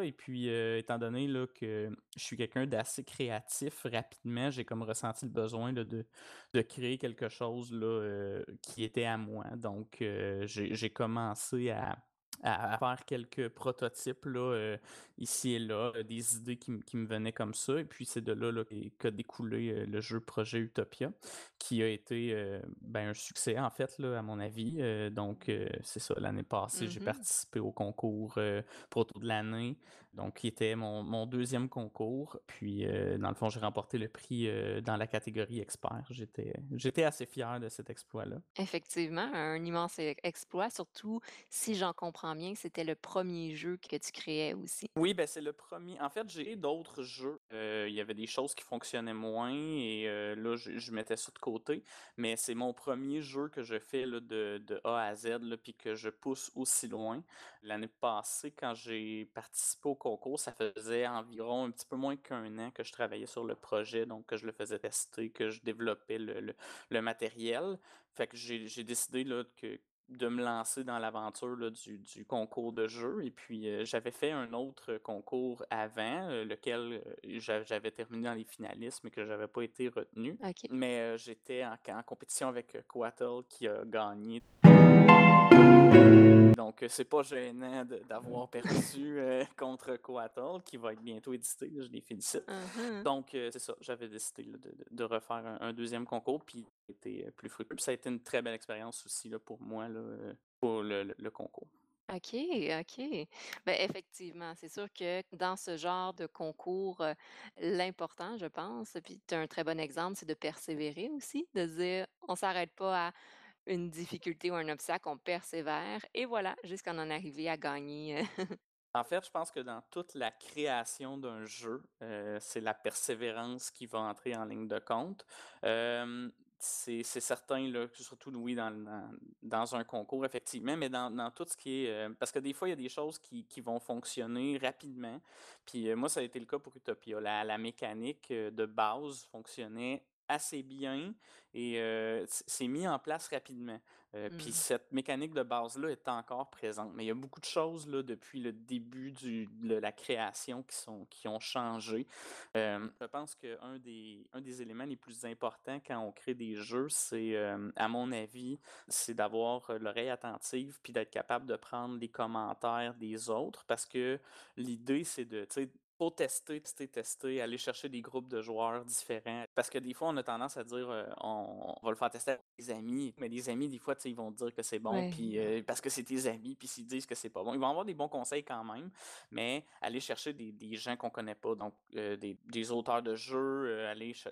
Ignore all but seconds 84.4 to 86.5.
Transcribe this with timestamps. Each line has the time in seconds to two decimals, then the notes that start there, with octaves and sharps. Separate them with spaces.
84.64 E3 G3 G#3 A#3 B3 D#4
85.08 F5 A5 C6
85.51 C#3 B3 F4
85.91 A2 E4 F#4 C#5